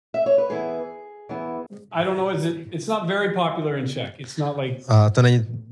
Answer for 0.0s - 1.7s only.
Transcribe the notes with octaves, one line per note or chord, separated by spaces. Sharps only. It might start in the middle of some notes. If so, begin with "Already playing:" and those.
E5
C#5
B4
E2 E3 B3 E4 G#4
E2 E3 B3 E4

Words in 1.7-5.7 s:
I don't know, is it, it's not very popular in Czech. It's not like, A to není